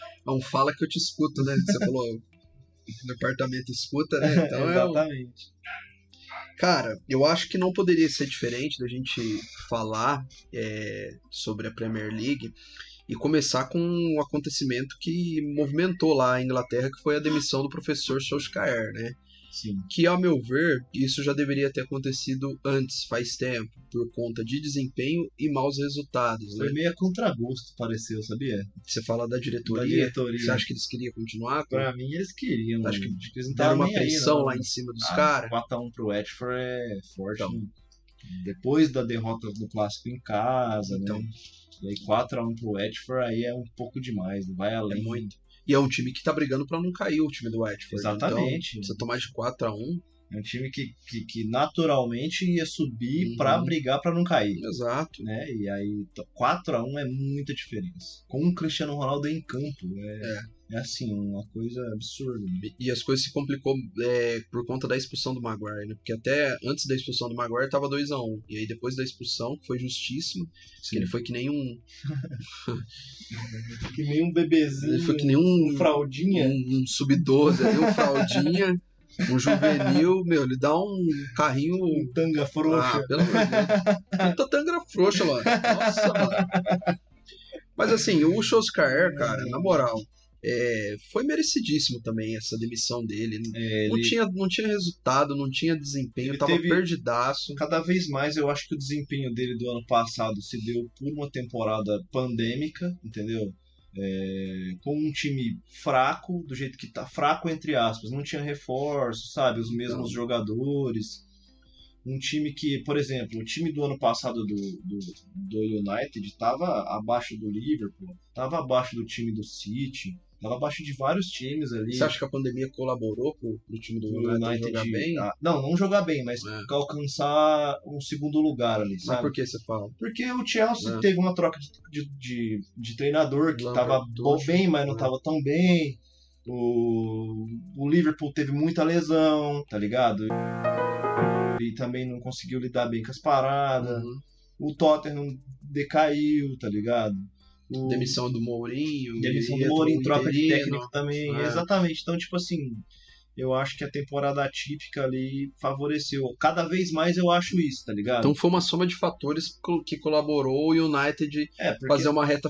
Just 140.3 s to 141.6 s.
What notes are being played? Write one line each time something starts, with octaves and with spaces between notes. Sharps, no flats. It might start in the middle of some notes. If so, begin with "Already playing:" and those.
Already playing: A#2 F3
D#5
B4
G#4
A#2 F3 F#4
F#4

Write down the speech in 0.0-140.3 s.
Não fala que eu te escuto, né? Você falou, o departamento escuta, né? Então é Exatamente. Cara, eu acho que não poderia ser diferente da gente falar é, sobre a Premier League e começar com um acontecimento que movimentou lá a Inglaterra, que foi a demissão do professor Solskjaer, né? Sim. Que, ao meu ver, isso já deveria ter acontecido antes, faz tempo, por conta de desempenho e maus resultados, né? Foi meio a contragosto, pareceu, sabia? Você fala da Da diretoria, diretoria. você acha que eles queriam continuar? com- Pra mim, eles queriam. Acho mano. que eles não Deram uma aí, pressão não. lá em cima dos Ah, caras? 4x1 pro Watford é forte. Então. né? Depois da derrota do clássico em casa, Então. né? E aí 4x1 pro Watford aí é um pouco demais, vai É além. muito. E é um time que tá brigando pra não cair, o time do Watford. Exatamente. Então, você tomar de 4 a 1 É um time que, que, que naturalmente ia subir Uhum. pra brigar pra não cair. Exato. Né? E aí 4x1 é muita diferença. Com o Cristiano Ronaldo em campo, é, é assim, uma coisa absurda. E as coisas se complicou é, por conta da expulsão do Maguire, né? Porque até antes da expulsão do Maguire tava 2 a 1 um, E aí depois da expulsão, que foi justíssimo, que ele foi que nem um. que nem um bebezinho. Ele foi que nem um. um fraldinha. Um, um sub-12 ali, um fraldinha. um juvenil, meu, ele dá um carrinho. Um tanga frouxa. Ah, pelo amor de Deus. Puta tanga frouxa, mano. Nossa, mano. Mas assim, o Shoskar, cara, na moral, é, foi merecidíssimo também essa demissão dele. É, não, ele- tinha, não tinha resultado, não tinha desempenho, Ele tava teve- perdidaço. Cada vez mais eu acho que o desempenho dele do ano passado se deu por uma temporada pandêmica, entendeu? É, com um time fraco, do jeito que tá fraco entre aspas, não tinha reforço, sabe? Os mesmos Não. jogadores. Um time que, por exemplo, o time do ano passado do, do, do United estava abaixo do Liverpool, estava abaixo do time do City, estava abaixo de vários times ali. Você acha que a pandemia colaborou pro, pro time do United, United jogar bem? ah, não, não jogar bem, mas É. alcançar um segundo lugar ali, Mas sabe? por que você fala? Porque o Chelsea É. teve uma troca de, de, de, treinador que Lambert, tava bom, bem, mas não é. tava tão bem. O, o Liverpool teve muita lesão, tá ligado?